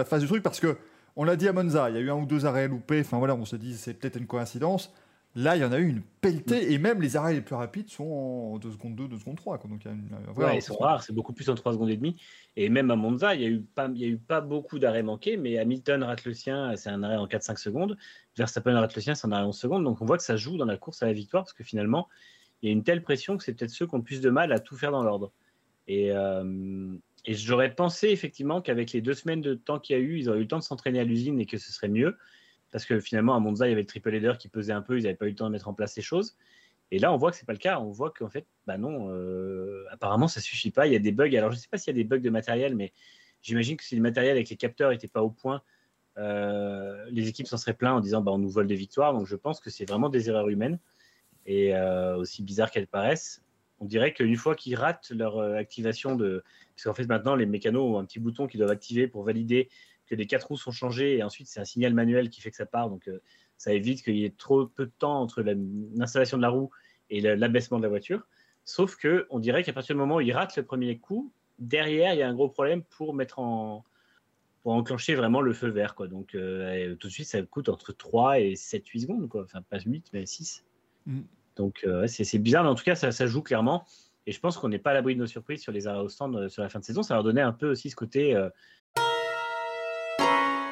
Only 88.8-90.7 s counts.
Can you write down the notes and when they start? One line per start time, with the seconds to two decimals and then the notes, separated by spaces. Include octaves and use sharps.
88.97 A#4 E5
90.19 C#4 B4 A#5 C6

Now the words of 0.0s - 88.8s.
phase du truc? Parce que, on l'a dit à Monza, il y a eu un ou deux arrêts loupés, enfin voilà, on se dit c'est peut-être une coïncidence. Là, il y en a eu une pelletée, et même les arrêts les plus rapides sont en 2 secondes 2, 2 secondes 3. Donc, il y a une, ouais, ils sont rares, c'est beaucoup plus en 3 secondes et demie. Et même à Monza, il n'y a, eu pas, il y a eu pas beaucoup d'arrêts manqués, mais Hamilton rate le sien, c'est un arrêt en 4-5 secondes. Verstappen rate le sien, c'est un arrêt en 11 secondes. Donc on voit que ça joue dans la course à la victoire, parce que finalement, il y a une telle pression que c'est peut-être ceux qui ont le plus de mal à tout faire dans l'ordre. Et, euh, et j'aurais pensé effectivement qu'avec les deux semaines de temps qu'il y a eu, ils auraient eu le temps de s'entraîner à l'usine et que ce serait mieux. Parce que finalement, à Monza, il y avait le triple header qui pesait un peu, ils n'avaient pas eu le temps de mettre en place ces choses. Et là, on voit que c'est pas le cas. On voit qu'en fait, bah non, euh, apparemment, ça suffit pas. Il y a des bugs. Alors, je ne sais pas s'il y a des bugs de matériel, mais j'imagine que si le matériel avec les capteurs n'était pas au point, euh, les équipes s'en seraient plaintes en disant bah, on nous vole des victoires. Donc, je pense que c'est vraiment des erreurs humaines. Et aussi bizarre qu'elles paraissent, on dirait qu'une fois qu'ils ratent leur euh, activation de. Parce qu'en fait, maintenant, les mécanos ont un petit bouton qu'ils doivent activer pour valider que les quatre roues sont changées et ensuite, c'est un signal manuel qui fait que ça part. Donc, euh, ça évite qu'il y ait trop peu de temps entre l'installation de la roue et l'abaissement de la voiture. Sauf que on dirait qu'à partir du moment où ils ratent le premier coup, derrière, il y a un gros problème pour mettre en. pour enclencher vraiment le feu vert. Quoi. Donc, euh, tout de suite, ça coûte entre 3 et 7-8 secondes. Quoi. Enfin, pas 8, mais 6. Donc euh, c'est bizarre, mais en tout cas, ça, joue clairement. Et je pense qu'on n'est pas à l'abri de nos surprises sur les arrêts au stand euh, sur la fin de saison. Ça leur donnait un peu aussi ce côté euh,